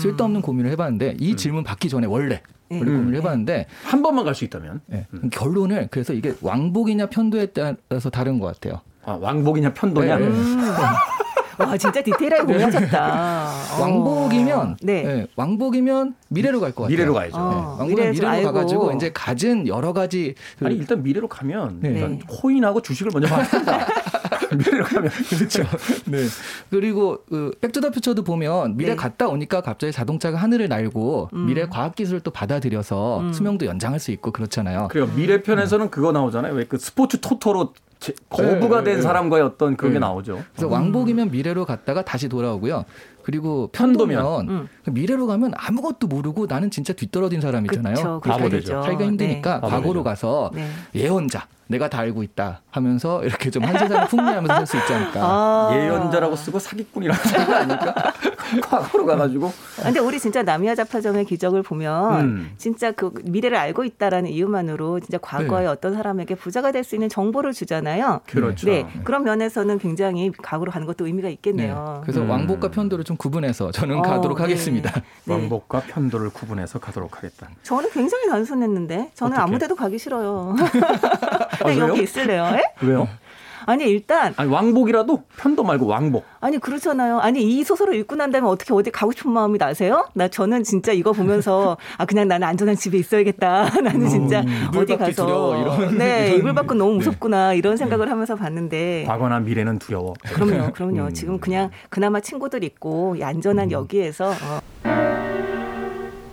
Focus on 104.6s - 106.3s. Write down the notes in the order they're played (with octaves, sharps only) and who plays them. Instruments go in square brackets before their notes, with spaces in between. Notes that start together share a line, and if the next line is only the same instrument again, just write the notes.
[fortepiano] A#2 D4 D#4 [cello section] A#3 F#4 G4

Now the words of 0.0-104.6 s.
쓸데없는 고민을 해봤는데 이 음. 질문 받기 전에 원래 원래 음. 고민을 해봤는데 한 번만 갈 수 있다면 네. 결론을 그래서 이게 왕복이냐 편도에 따라서 다른 것 같아요. 아, 왕복이냐 편도냐. 네. 음. 와 진짜 디테일하게 고민하셨다. 왕복이면 네. 네. 왕복이면 미래로 갈 것 같아요. 미래로 가야죠. 어, 네. 왕복은 미래로 알고. 가가지고 이제 가진 여러 가지 그 아니 일단 미래로 가면 네. 일단 코인하고 주식을 먼저 봐야 된다. 미래로 가면 그렇죠. 네. 그리고 그 백투더퓨처도 보면 미래 네. 갔다 오니까 갑자기 자동차가 하늘을 날고 음. 미래 과학 기술을 또 받아들여서 음. 수명도 연장할 수 있고 그렇잖아요. 그래요. 미래 편에서는 음. 그거 나오잖아요. 왜 그 스포츠 토토로 거부가 네, 된 네, 사람과의 어떤 그게 네. 나오죠. 그래서 음. 왕복이면 미래로 갔다가 다시 돌아오고요. 그리고 편도면 음. 미래로 가면 아무것도 모르고 나는 진짜 뒤떨어진 사람이잖아요. 바보 되죠. 살기가 힘드니까 네. 과거로 가서 네. 예언자 내가 다 알고 있다 하면서 이렇게 좀 한 세상을 풍미하면서 살 수 있지 않을까. 아. 예언자라고 쓰고 사기꾼이라고 생각 아닐까? 과거로 가가지고. 근데 우리 진짜 남이아 자파점의 기적을 보면 음. 진짜 그 미래를 알고 있다라는 이유만으로 진짜 과거에 네. 어떤 사람에게 부자가 될 수 있는 정보를 주잖아요. 그렇죠. 네. 그런 면에서는 굉장히 과거로 가는 것도 의미가 있겠네요. 네. 그래서 음. 왕복과 편도를 좀 구분해서 저는 어, 가도록 네. 하겠습니다. 네. 왕복과 편도를 구분해서 가도록 하겠다. 저는 굉장히 단순했는데 저는 어떻게? 아무 데도 가기 싫어요. 아, 여기 있을래요? 에? 왜요? 아니 일단 아니 왕복이라도 편도 말고 왕복. 아니 그렇잖아요. 아니 이 소설을 읽고 난 다음에 어떻게 어디 가고 싶은 마음이 나세요? 나 저는 진짜 이거 보면서 아 그냥 나는 안전한 집에 있어야겠다. 나는 음, 진짜 음, 어디 가서 두려워, 이런, 네 이불 밖은 너무 네. 무섭구나 네. 이런 생각을 하면서 봤는데 과거나 미래는 두려워. 그럼요, 그럼요. 음. 지금 그냥 그나마 친구들 있고 안전한 음. 여기에서 어,